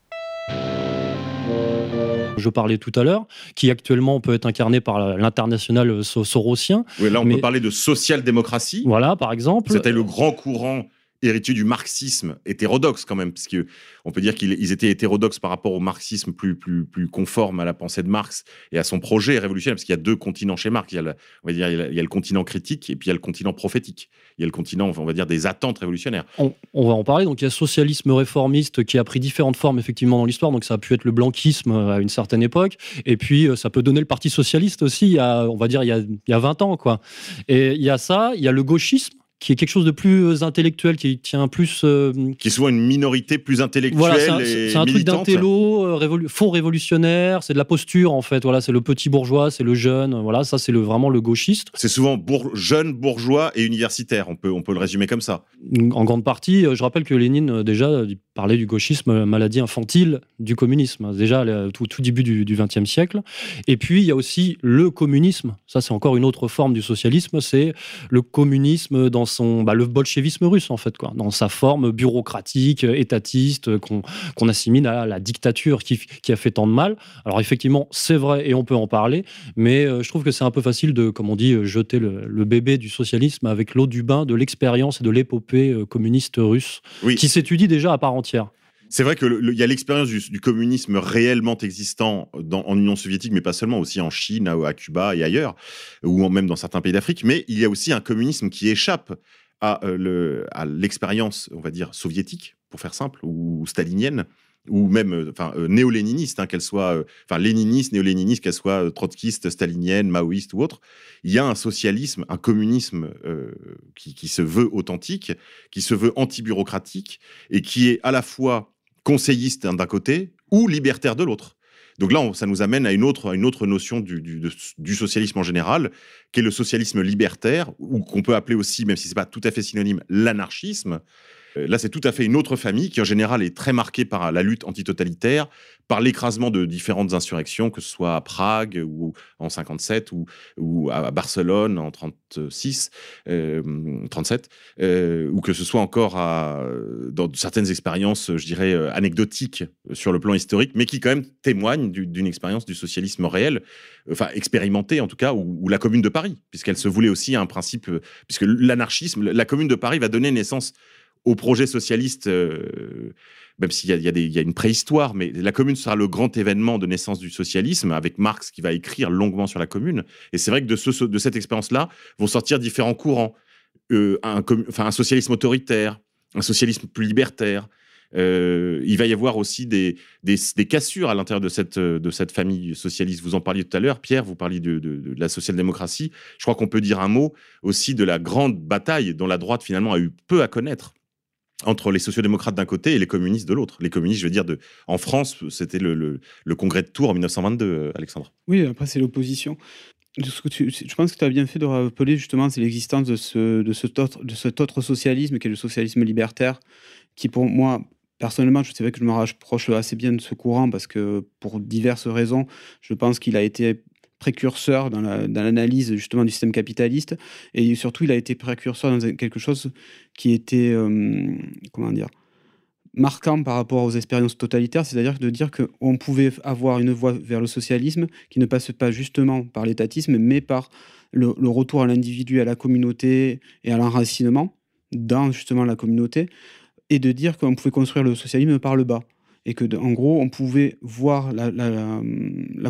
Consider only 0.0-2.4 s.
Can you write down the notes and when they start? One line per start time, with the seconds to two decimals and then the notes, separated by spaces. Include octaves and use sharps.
0.12 E5
0.50 C2 G2 C#3
1.14 C4
1.45 A#2
1.92 A#2 D5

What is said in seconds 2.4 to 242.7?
je parlais tout à l'heure, qui actuellement peut être incarné par l'international sorosien. Oui, là on peut parler de social-démocratie. Voilà, par exemple. C'était le grand courant héritier du marxisme hétérodoxe quand même, puisque on peut dire qu'ils étaient hétérodoxes par rapport au marxisme plus, plus, plus conforme à la pensée de Marx et à son projet révolutionnaire, parce qu'il y a deux continents chez Marx. Il y a, le, on va dire, il y a le continent critique et puis il y a le continent prophétique. Il y a le continent, on va dire, des attentes révolutionnaires. On, va en parler. Donc il y a socialisme réformiste qui a pris différentes formes effectivement dans l'histoire. Donc ça a pu être le blanquisme à une certaine époque, et puis euh, ça peut donner le Parti socialiste aussi. Il y a, on va dire, il y a, il y a 20 ans, quoi. Et il y a ça, il y a le gauchisme qui est quelque chose de plus euh, intellectuel, qui tient plus. Euh, qui est souvent une minorité plus intellectuelle. Voilà, c'est un, truc d'intello, euh, faux révolutionnaire, c'est de la posture en fait. Voilà, c'est le petit bourgeois, c'est le jeune. Voilà, ça c'est le, vraiment le gauchiste. C'est souvent jeune, bourgeois et universitaire. On peut, on peut le résumer comme ça. En grande partie, je rappelle que Lénine déjà parlait du gauchisme, maladie infantile du communisme. Déjà tout, tout début du XXe siècle. Et puis il y a aussi le communisme. Ça c'est encore une autre forme du socialisme. C'est le communisme dans son, bah, le bolchevisme russe, en fait, quoi, dans sa forme bureaucratique, étatiste, qu'on assimile à la dictature qui, qui, a fait tant de mal. Alors, effectivement, c'est vrai et on peut en parler, mais euh, je trouve que c'est un peu facile de, comme on dit, jeter le, bébé du socialisme avec l'eau du bain de l'expérience et de l'épopée euh, communiste russe, qui s'étudie déjà à part entière. C'est vrai qu'il y a l'expérience du, communisme réellement existant en Union soviétique, mais pas seulement, aussi en Chine, à, Cuba et ailleurs, ou même dans certains pays d'Afrique. Mais il y a aussi un communisme qui échappe à euh, l'expérience, on va dire, soviétique, pour faire simple, ou stalinienne, ou même euh, enfin euh, néo-léniniste, hein, qu'elle soit enfin léniniste, néo-léniniste, qu'elle soit trotskiste, stalinienne, maoïste ou autre, il y a un socialisme, un communisme qui, se veut authentique, qui se veut anti-bureaucratique et qui est à la fois conseilliste d'un côté ou libertaire de l'autre. Donc là, ça nous amène à une autre, une autre notion du, du, socialisme en général, qui est le socialisme libertaire, ou qu'on peut appeler aussi, même si c'est pas tout à fait synonyme, l'anarchisme. Euh, là, c'est tout à fait une autre famille qui, en général, est très marquée par la lutte antitotalitaire, par l'écrasement de différentes insurrections, que ce soit à Prague ou en 57 ou, à Barcelone en 36, 37, euh, euh, ou que ce soit encore dans certaines expériences, je dirais, anecdotiques sur le plan historique, mais qui quand même témoignent d'une expérience du socialisme réel, enfin expérimentée en tout cas, ou, la Commune de Paris, puisqu'elle se voulait aussi un principe, puisque l'anarchisme, la Commune de Paris va donner naissance au projet socialiste, euh, même s'il y, a une préhistoire, mais la Commune sera le grand événement de naissance du socialisme, avec Marx qui va écrire longuement sur la Commune. Et c'est vrai que de, ce, de cette expérience-là vont sortir différents courants. Euh, un, socialisme autoritaire, un socialisme plus libertaire. Euh, il va y avoir aussi des, cassures à l'intérieur de cette, famille socialiste. Vous en parliez tout à l'heure, Pierre, vous parliez de la social-démocratie. Je crois qu'on peut dire un mot aussi de la grande bataille dont la droite finalement a eu peu à connaître entre les sociodémocrates d'un côté et les communistes de l'autre. Les communistes, je veux dire, en France, c'était le, congrès de Tours en 1922, euh, Alexandre. Oui, après, c'est l'opposition. Je pense que tu as bien fait de rappeler justement, l'existence de, ce, de, cet autre, de cet autre socialisme qui est le socialisme libertaire, qui pour moi, personnellement, je sais que je me rapproche assez bien de ce courant parce que pour diverses raisons, je pense qu'il a été précurseur dans l'analyse justement du système capitaliste. Et surtout il a été précurseur dans quelque chose qui était euh, comment dire marquant par rapport aux expériences totalitaires, c'est-à-dire de dire qu'on pouvait avoir une voie vers le socialisme qui ne passe pas justement par l'étatisme, mais par le, le retour à l'individu, à la communauté et à l'enracinement dans justement la communauté, et de dire qu'on pouvait construire le socialisme par le bas. Et que, en gros, on pouvait voir la, la